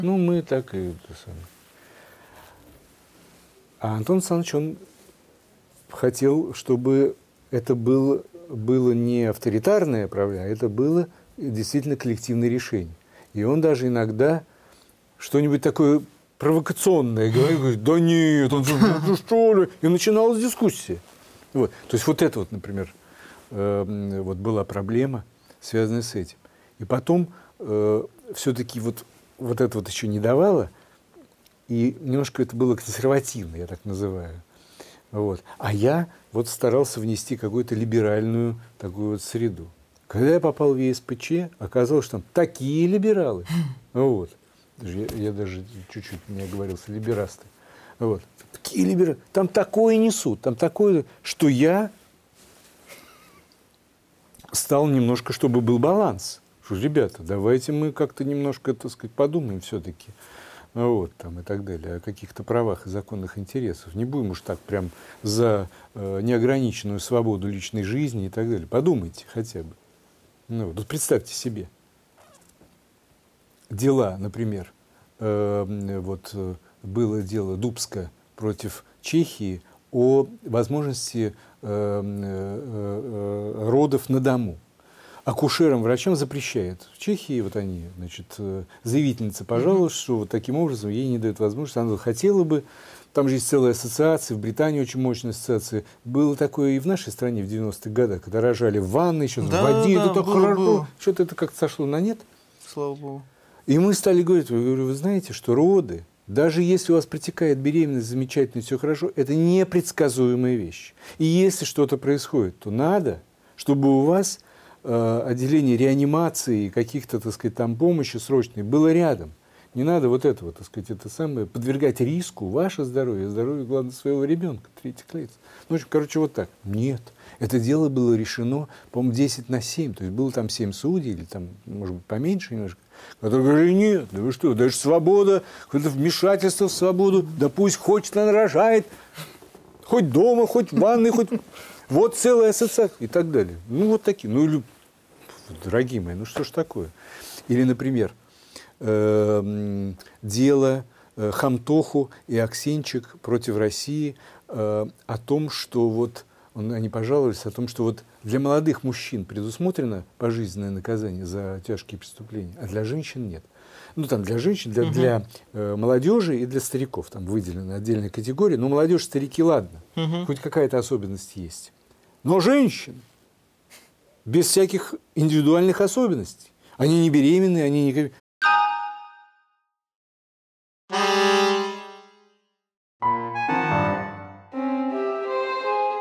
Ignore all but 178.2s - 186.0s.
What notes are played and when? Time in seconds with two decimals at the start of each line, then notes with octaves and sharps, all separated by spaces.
178.42 G#5 A#5 D#6 F#6 G6
180.92 G3 G#3
183.02 A#2 B5
183.35 G#5
183.48 D#3 F3 F#5 A5
183.71 G2
184.54 C4 C#4
184.91 G4 E5
185.27 C5
185.63 G#4